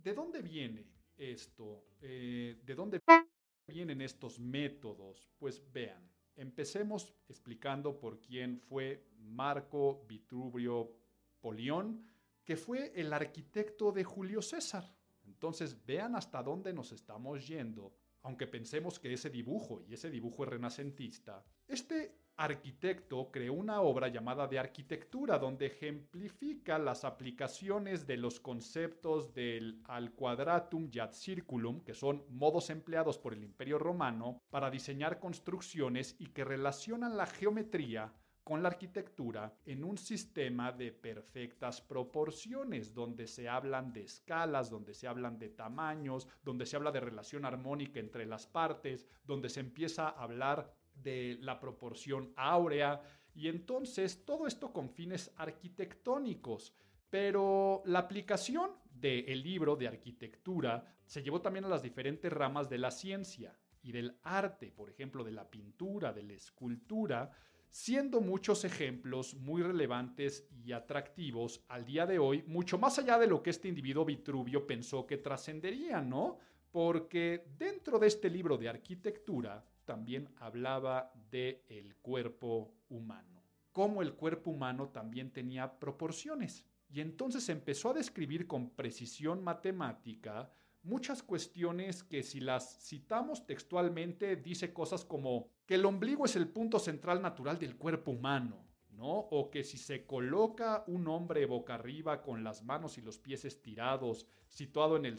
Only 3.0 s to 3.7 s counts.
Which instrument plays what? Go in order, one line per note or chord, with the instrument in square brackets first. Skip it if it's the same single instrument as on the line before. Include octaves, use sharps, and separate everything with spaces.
[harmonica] E4